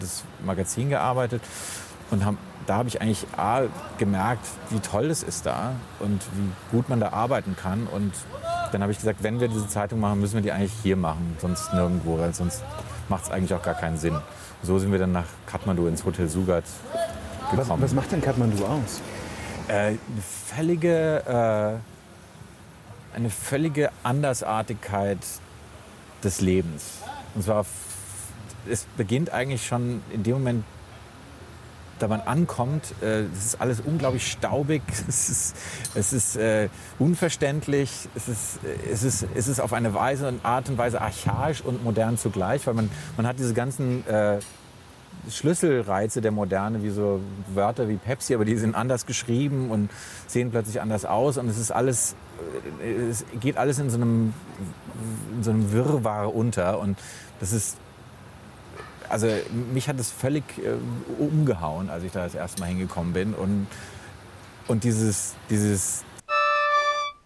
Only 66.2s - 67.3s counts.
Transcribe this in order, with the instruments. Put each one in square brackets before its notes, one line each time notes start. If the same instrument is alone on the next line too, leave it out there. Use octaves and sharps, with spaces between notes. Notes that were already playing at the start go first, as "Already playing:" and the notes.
[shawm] D5 [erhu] E6
[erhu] D6